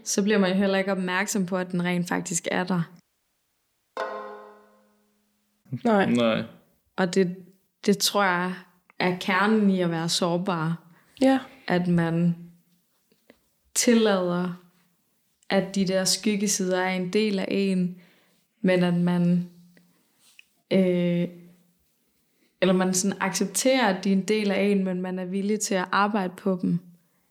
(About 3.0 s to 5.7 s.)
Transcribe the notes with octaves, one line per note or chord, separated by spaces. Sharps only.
G#3 C5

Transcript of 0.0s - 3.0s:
så bliver man jo heller ikke opmærksom på, at den rent faktisk er der.